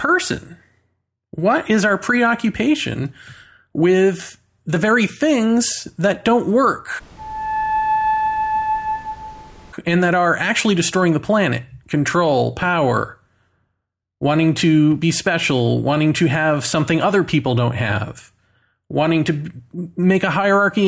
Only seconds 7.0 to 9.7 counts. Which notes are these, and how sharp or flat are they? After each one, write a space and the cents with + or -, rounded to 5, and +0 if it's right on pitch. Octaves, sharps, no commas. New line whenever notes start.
A5 -20